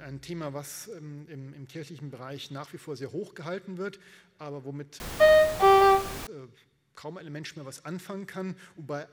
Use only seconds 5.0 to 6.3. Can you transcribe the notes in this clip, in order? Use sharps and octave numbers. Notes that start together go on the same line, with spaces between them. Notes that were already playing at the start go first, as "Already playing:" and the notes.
D#5
G4